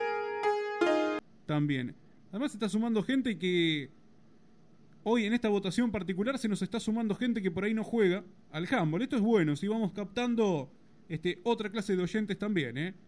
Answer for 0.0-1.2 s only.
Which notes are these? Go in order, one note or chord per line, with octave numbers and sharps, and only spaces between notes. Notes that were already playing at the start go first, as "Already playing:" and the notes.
Already playing: G#4 A#4
G#4
F4
D#4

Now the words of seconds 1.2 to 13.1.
también. Además se está sumando gente que hoy en esta votación particular se nos está sumando gente que por ahí no juega al handball. Esto es bueno, si vamos captando este, otra clase de oyentes también, ¿eh?